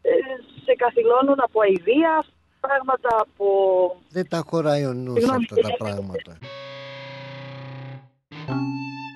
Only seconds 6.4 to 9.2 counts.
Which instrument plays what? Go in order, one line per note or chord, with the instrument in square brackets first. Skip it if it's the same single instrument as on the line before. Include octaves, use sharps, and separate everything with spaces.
[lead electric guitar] C3 C#5
D3 D#3
[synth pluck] C3 C4 C#4 [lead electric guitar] A5